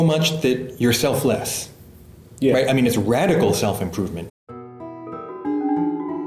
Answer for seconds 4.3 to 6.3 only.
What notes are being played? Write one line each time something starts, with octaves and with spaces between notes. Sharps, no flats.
B2 A#4
E4
A4
G3 A#4
F#4
D4 G#4
C#4
D4
F3 D#4
F#4
E4 F4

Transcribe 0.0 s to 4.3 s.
much that you're selfless. Yeah. Right? I mean, it's radical self improvement.